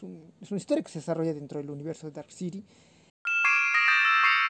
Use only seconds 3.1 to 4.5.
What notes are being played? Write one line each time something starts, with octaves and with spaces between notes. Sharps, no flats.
F6 E7
C#6 D6 G#6 C7 D7 D#7
D#6 A#6 D7
D#6 G6 A6
E6
C#6 C7 C#7 F7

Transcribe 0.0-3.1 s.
un, es, una historia que se desarrolla dentro del universo de Dark City.